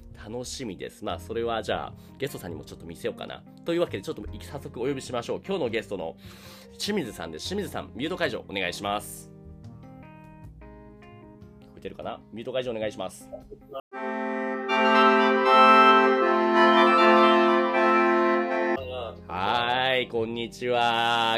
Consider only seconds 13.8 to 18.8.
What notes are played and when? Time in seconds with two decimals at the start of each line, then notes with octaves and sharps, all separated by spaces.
13.93 A3 C4 G4
14.68 A3 C4 G4 D6 F6
14.84 F6
14.94 C6 E6
15.19 B5 D6
15.44 A3 C4 G4 C6 E6
16.21 A3 C4 F4
16.56 B5
16.66 C6
16.76 D6
16.87 E6
16.97 A3 C4 F4 D6 F6
17.15 D6
17.23 C6 E6
17.48 B5 D6
17.73 A3 C4 F4 E5 G5
18.49 A3 C4 F4 E5 G5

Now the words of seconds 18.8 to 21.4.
はい、こんにちは。